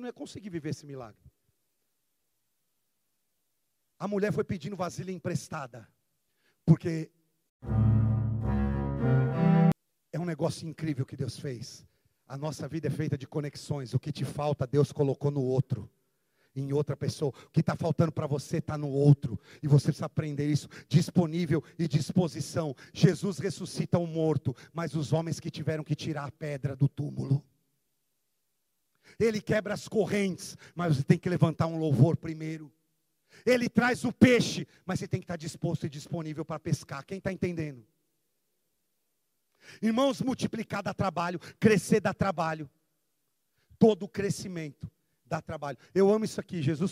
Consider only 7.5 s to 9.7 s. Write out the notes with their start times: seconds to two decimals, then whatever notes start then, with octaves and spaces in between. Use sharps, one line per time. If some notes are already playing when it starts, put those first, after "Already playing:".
7.64 C#2 A2
8.41 C#2 C#3
8.98 C3 A#3
9.31 E3 G3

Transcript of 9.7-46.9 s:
é um negócio incrível que Deus fez. A nossa vida é feita de conexões. O que te falta, Deus colocou no outro, em outra pessoa. O que está faltando para você está no outro. E você precisa aprender isso. Disponível e disposição. Jesus ressuscita o morto, mas os homens que tiveram que tirar a pedra do túmulo. Ele quebra as correntes, mas você tem que levantar um louvor primeiro. Ele traz o peixe, mas você tem que estar disposto e disponível para pescar. Quem está entendendo? Irmãos, multiplicar dá trabalho, crescer dá trabalho. Todo crescimento dá trabalho. Eu amo isso aqui. Jesus